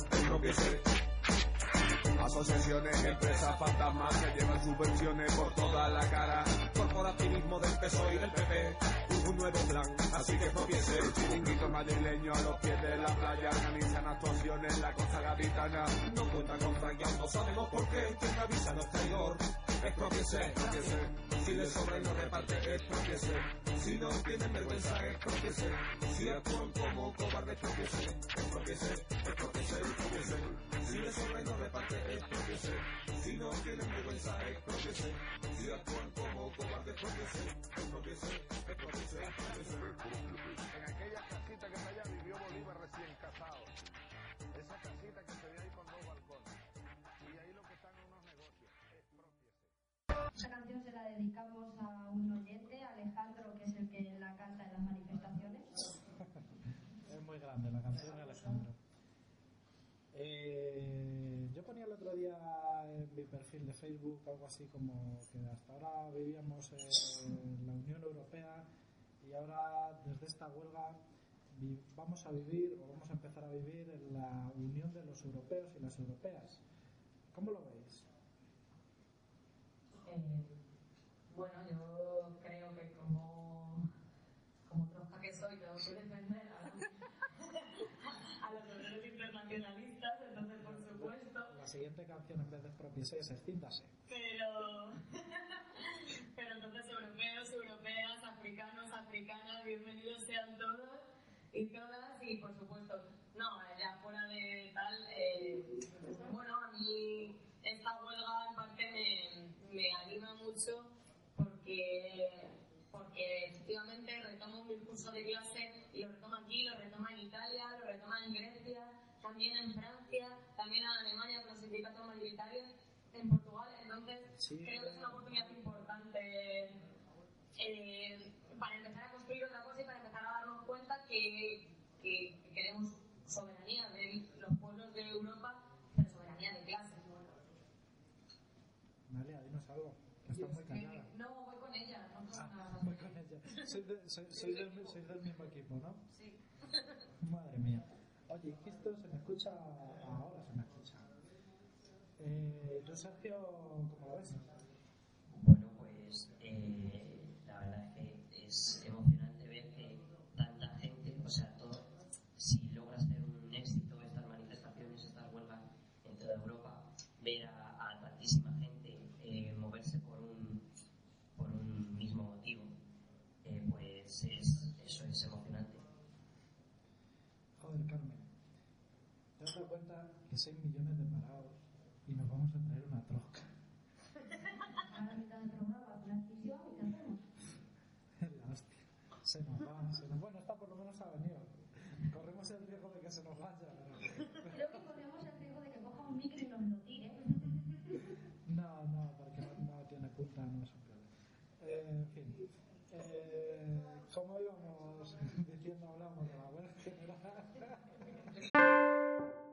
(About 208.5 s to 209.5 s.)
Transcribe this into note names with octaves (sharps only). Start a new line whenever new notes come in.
D4 C5